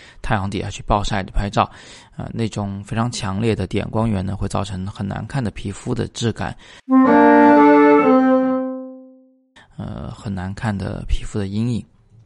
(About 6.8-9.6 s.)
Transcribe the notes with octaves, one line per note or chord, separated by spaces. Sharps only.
C4
A#3 D4
A4
C4
C5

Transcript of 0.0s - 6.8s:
太阳底下去暴晒的拍照，啊，那种非常强烈的点光源呢，会造成很难看的皮肤的质感，